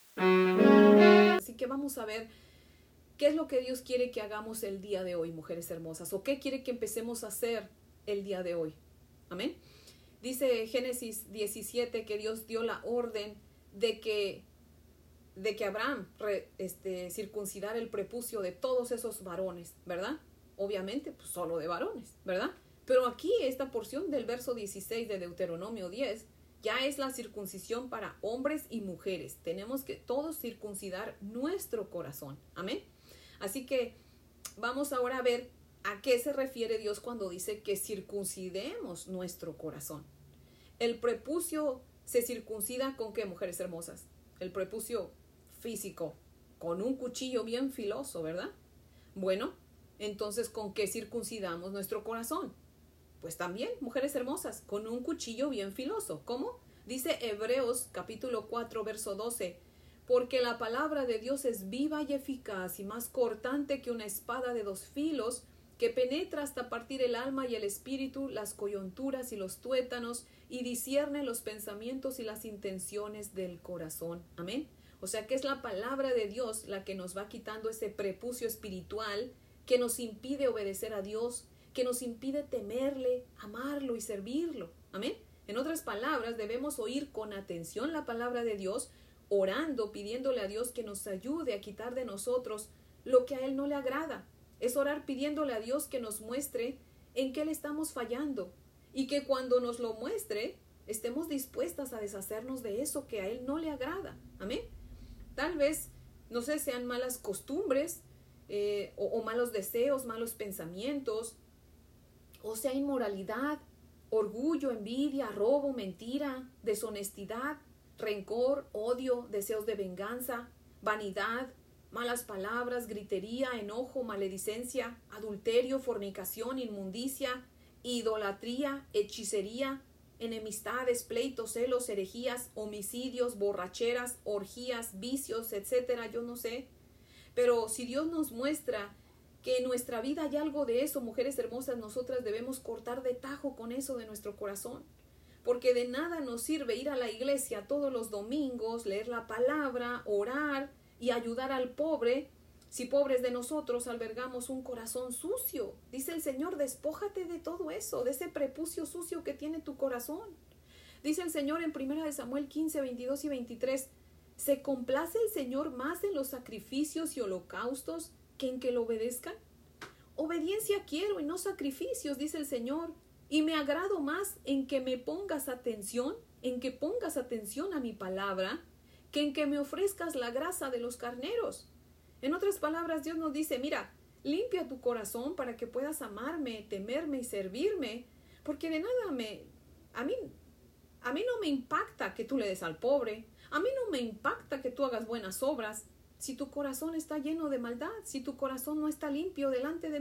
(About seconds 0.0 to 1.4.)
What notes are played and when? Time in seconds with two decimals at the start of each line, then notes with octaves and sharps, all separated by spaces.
0.16 F#3
0.57 G#3 A#3 C#4
0.97 F4 F#4